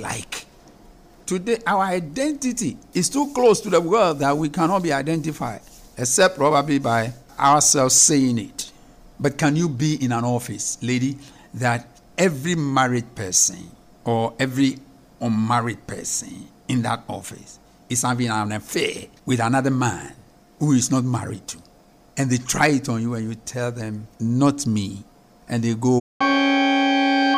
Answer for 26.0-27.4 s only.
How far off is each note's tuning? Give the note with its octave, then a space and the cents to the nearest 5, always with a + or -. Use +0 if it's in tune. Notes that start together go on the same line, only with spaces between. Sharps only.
C#4 +0 G5 +0 C#6 +0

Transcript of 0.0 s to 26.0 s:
like. Today, our identity is too close to the world that we cannot be identified, except probably by ourselves saying it. But can you be in an office, lady, that every married person or every unmarried person in that office is having an affair with another man who is not married to? And they try it on you and you tell them, Not me. And they go,